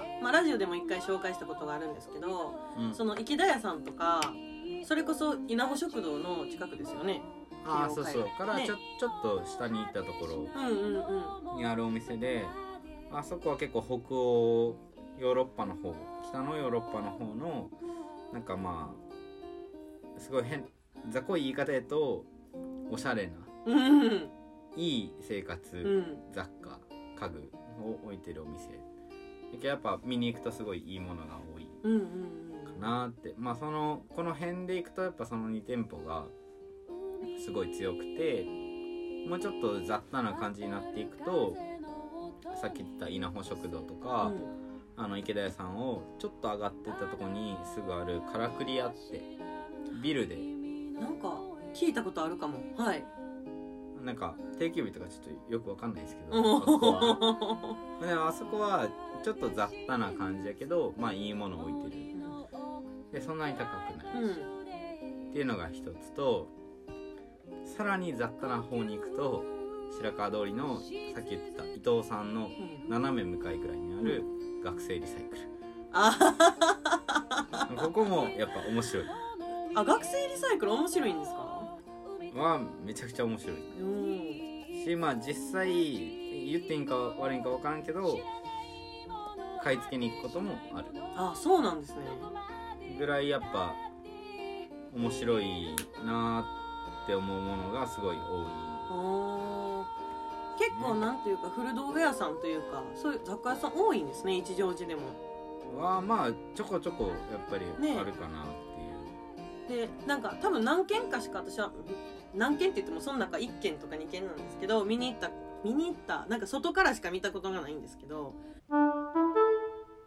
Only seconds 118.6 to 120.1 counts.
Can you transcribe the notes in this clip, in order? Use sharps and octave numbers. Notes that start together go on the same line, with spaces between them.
D4
E4
A4